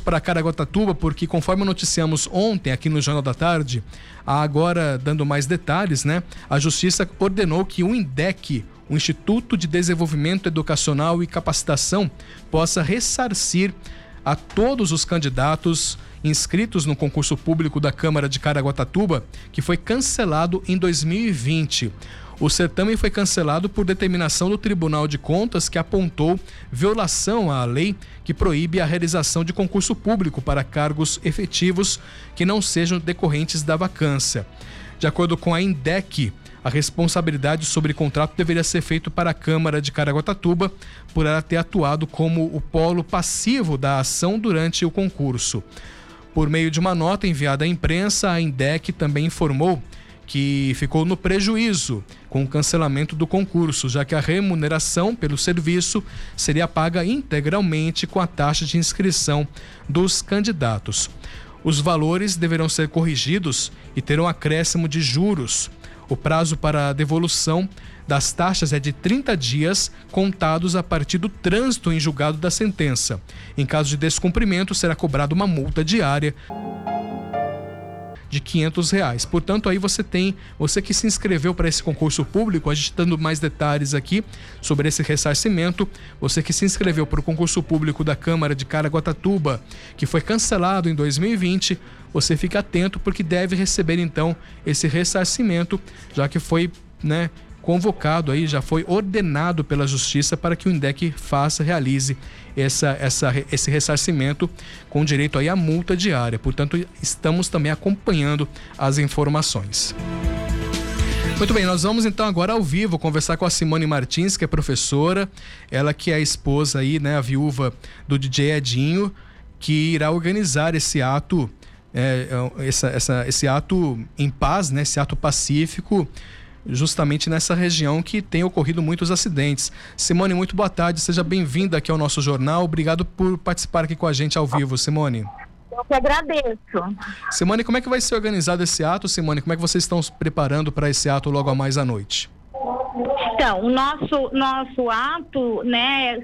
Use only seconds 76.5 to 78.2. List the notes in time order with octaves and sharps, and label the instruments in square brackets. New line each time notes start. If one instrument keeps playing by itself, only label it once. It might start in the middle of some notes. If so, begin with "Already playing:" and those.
Already playing: [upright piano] F2 G#3 F5 G#5
F2
G#3 F5 G#5
F2
D3 D5 F5